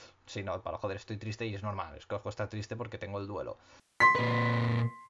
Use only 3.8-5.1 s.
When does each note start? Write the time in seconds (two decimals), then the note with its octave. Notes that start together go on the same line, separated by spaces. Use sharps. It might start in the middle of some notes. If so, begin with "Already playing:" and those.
4.00 C6 B6
4.15 A#2 B4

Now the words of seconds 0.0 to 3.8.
Sí, no, para joder, estoy triste y es normal. Escojo estar triste porque tengo el duelo.